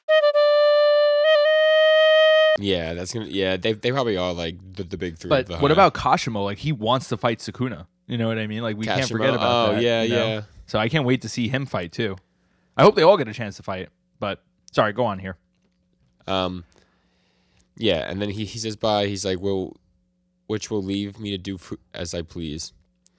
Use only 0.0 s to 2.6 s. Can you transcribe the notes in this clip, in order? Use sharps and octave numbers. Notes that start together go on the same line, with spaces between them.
D#5
D5
D5
D#5
D5
D#5